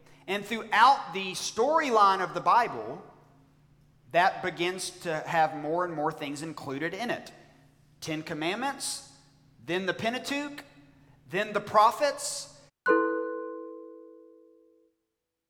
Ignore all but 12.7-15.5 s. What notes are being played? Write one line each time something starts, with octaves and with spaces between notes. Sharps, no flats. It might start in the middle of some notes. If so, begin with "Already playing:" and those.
E4 A4 B4 C6 F#6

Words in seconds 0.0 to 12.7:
And throughout the storyline of the Bible, that begins to have more and more things included in it Ten Commandments, then the Pentateuch, then the prophets,